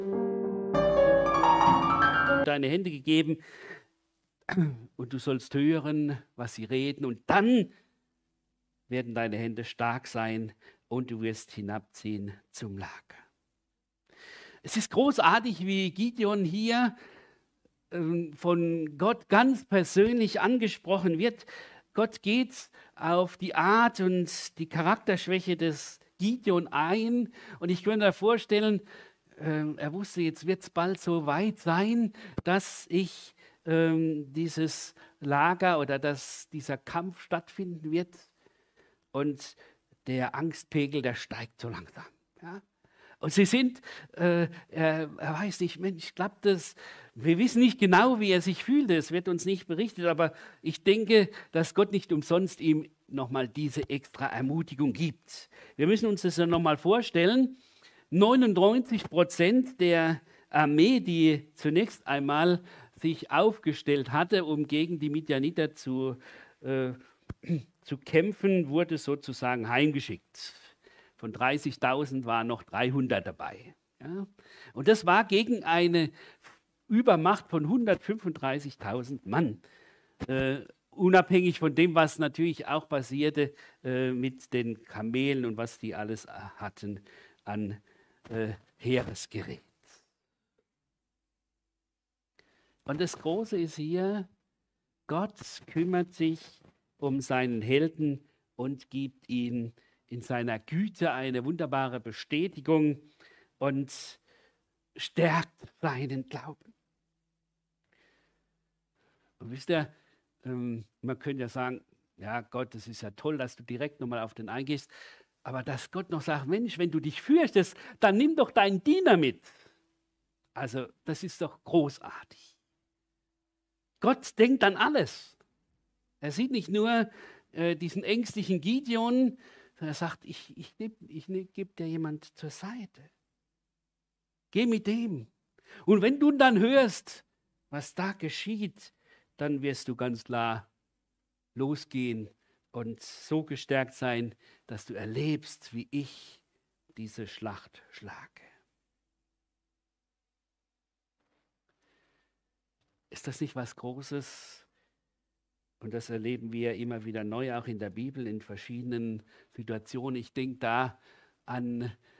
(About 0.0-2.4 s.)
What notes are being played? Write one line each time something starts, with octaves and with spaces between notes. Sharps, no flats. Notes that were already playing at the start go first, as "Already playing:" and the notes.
Already playing: G3
A#3
G3
A1 D5
C#5
E3
D6
E3 C#6
A#5
A#5
F2 C#6
D6
E6
D3 G6
F6
C#4 F6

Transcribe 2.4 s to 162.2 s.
deine Hände gegeben und du sollst hören, was sie reden und dann werden deine Hände stark sein und du wirst hinabziehen zum Lager. Es ist großartig, wie Gideon hier ähm, von Gott ganz persönlich angesprochen wird. Gott geht auf die Art und die Charakterschwäche des Gideon ein. Und ich könnte mir vorstellen, äh, er wusste, jetzt wird es bald so weit sein, dass ich ähm, dieses Lager oder dass dieser Kampf stattfinden wird. Und der Angstpegel, der steigt so langsam. Ja? Und sie sind, äh, er, er, weiß nicht, Mensch, ich glaube, das, wir wissen nicht genau, wie er sich fühlte, es wird uns nicht berichtet, aber ich denke, dass Gott nicht umsonst ihm nochmal diese extra Ermutigung gibt. Wir müssen uns das ja nochmal vorstellen. 99 Prozent der Armee, die zunächst einmal sich aufgestellt hatte, um gegen die Midianiter zu, äh, zu kämpfen, wurde sozusagen heimgeschickt. Von 30.000 waren noch 300 dabei. Ja? Und das war gegen eine Übermacht von 135.000 Mann. Äh, unabhängig von dem, was natürlich auch passierte äh, mit den Kamelen und was die alles hatten an äh, Heeresgerät. Und das Große ist hier, Gott kümmert sich um seinen Helden und gibt ihm in seiner Güte eine wunderbare Bestätigung und stärkt seinen Glauben. Und wisst ihr, ähm, man könnte ja sagen, ja Gott, das ist ja toll, dass du direkt nochmal auf den eingehst, aber dass Gott noch sagt, Mensch, wenn du dich fürchtest, dann nimm doch deinen Diener mit. Also das ist doch großartig. Gott denkt an alles. Er sieht nicht nur äh, diesen ängstlichen Gideon, sondern er sagt, ich, ich, ich, ich gebe dir jemand zur Seite. Geh mit dem. Und wenn du dann hörst, was da geschieht, dann wirst du ganz klar losgehen und so gestärkt sein, dass du erlebst, wie ich diese Schlacht schlage. Ist das nicht was Großes, und das erleben wir immer wieder neu, auch in der Bibel, in verschiedenen Situationen. Ich denke da an